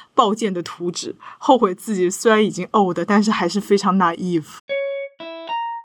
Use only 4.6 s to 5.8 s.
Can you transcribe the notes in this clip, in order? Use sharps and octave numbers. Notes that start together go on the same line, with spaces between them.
C#5
E4
A#5